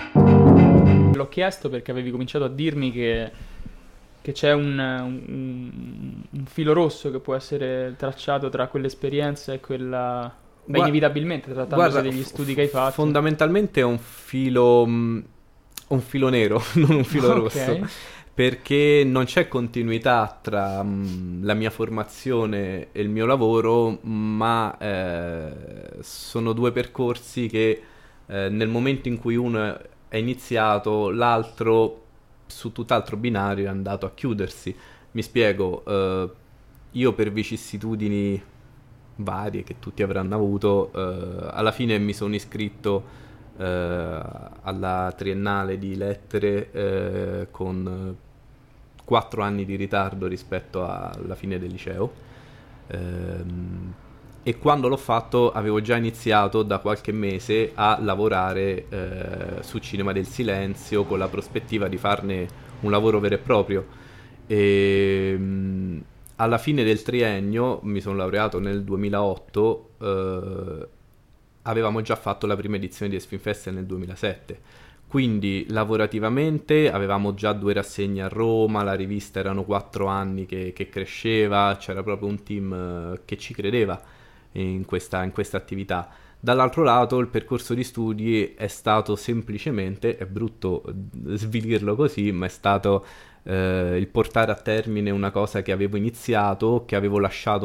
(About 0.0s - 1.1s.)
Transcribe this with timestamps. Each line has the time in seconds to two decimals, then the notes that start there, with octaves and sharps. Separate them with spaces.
0.15 G2 D3 G3 A#3
0.45 F#2 C#3 F3 A3 C#4
0.74 G2 D3 G3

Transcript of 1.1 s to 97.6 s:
l'ho chiesto perché avevi cominciato a dirmi che, che c'è un, un, un filo rosso che può essere tracciato tra quell'esperienza e quella Beh, Gua- inevitabilmente trattandosi guarda, degli studi che hai fatto. Fondamentalmente è un filo, mm, un filo nero, non un filo okay. rosso. Perché non c'è continuità tra um, la mia formazione e il mio lavoro, ma eh, sono due percorsi che eh, nel momento in cui uno è iniziato, l'altro su tutt'altro binario è andato a chiudersi. Mi spiego, eh, io per vicissitudini varie che tutti avranno avuto, eh, alla fine mi sono iscritto eh, alla triennale di lettere eh, con quattro anni di ritardo rispetto alla fine del liceo. Ehm, e quando l'ho fatto avevo già iniziato da qualche mese a lavorare eh, su Cinema del Silenzio con la prospettiva di farne un lavoro vero e proprio. E, ehm, alla fine del triennio, mi sono laureato nel 2008, eh, avevamo già fatto la prima edizione di Espin Festival nel 2007. Quindi lavorativamente avevamo già due rassegne a Roma, la rivista erano quattro anni che, che cresceva, c'era proprio un team eh, che ci credeva in questa, in questa attività. Dall'altro lato il percorso di studi è stato semplicemente, è brutto svilirlo così, ma è stato eh, il portare a termine una cosa che avevo iniziato, che avevo lasciato